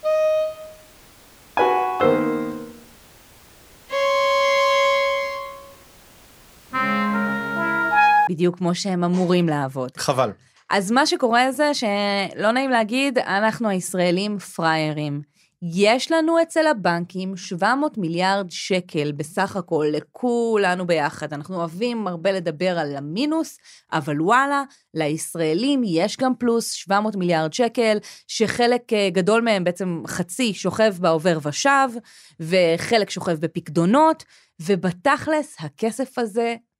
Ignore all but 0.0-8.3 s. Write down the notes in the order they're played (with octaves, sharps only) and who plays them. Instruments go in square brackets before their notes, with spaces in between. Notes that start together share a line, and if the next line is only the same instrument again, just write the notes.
[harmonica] D#5
[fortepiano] F#4 B4 G#5
D#3 A#3 B3 C5 E6
[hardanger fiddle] C#5 C6
[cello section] C#3 G#3 [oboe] C4
[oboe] A#4
[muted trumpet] E4
G#5